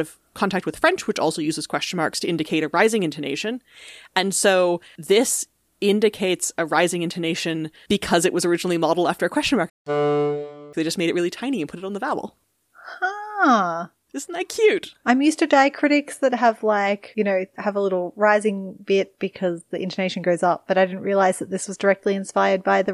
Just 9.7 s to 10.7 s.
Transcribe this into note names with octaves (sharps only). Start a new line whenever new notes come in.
D3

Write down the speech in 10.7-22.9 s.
They just made it really tiny and put it on the vowel. Ah, Isn't that cute? I'm used to diacritics that have like, you know, have a little rising bit because the intonation goes up, but I didn't realize that this was directly inspired by the